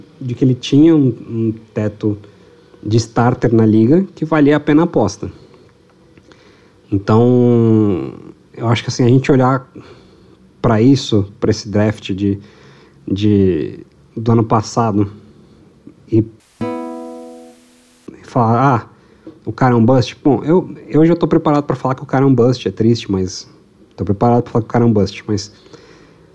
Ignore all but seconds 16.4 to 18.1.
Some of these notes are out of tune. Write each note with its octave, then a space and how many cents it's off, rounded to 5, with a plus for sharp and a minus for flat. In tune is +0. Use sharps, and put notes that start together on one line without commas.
B3 +0 E4 +0